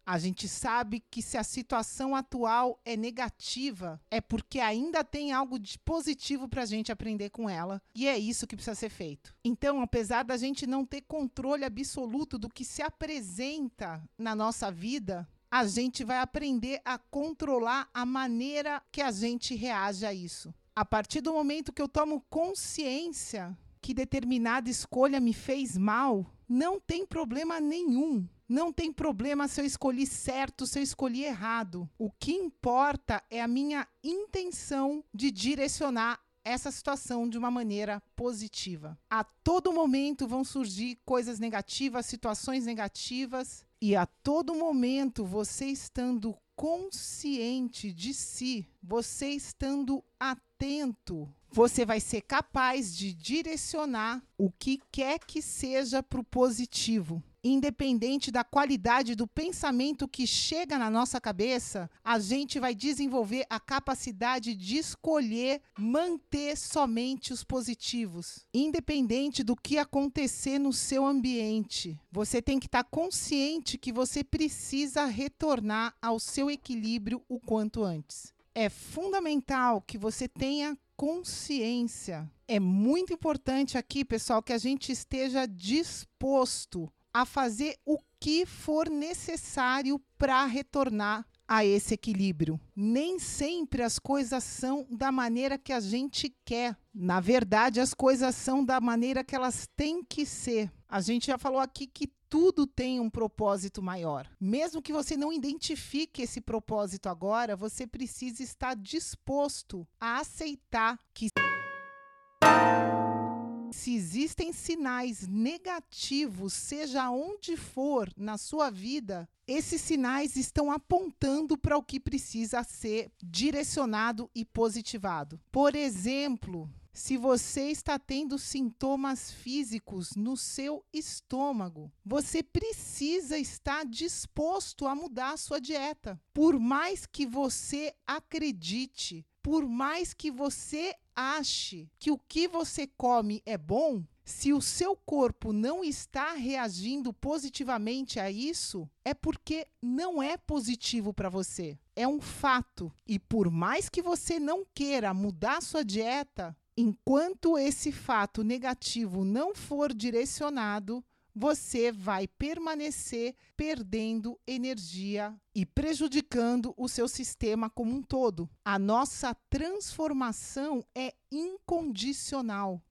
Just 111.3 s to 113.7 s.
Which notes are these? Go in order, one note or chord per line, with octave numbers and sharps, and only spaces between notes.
C#5
A2 A#3 C4 D#4 A5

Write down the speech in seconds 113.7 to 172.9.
se existem sinais negativos, seja onde for na sua vida, esses sinais estão apontando para o que precisa ser direcionado e positivado. Por exemplo, se você está tendo sintomas físicos no seu estômago, você precisa estar disposto a mudar a sua dieta. Por mais que você acredite, por mais que você ache que o que você come é bom, se o seu corpo não está reagindo positivamente a isso, é porque não é positivo para você. É um fato. E por mais que você não queira mudar sua dieta, enquanto esse fato negativo não for direcionado, você vai permanecer perdendo energia e prejudicando o seu sistema como um todo. A nossa transformação é incondicional.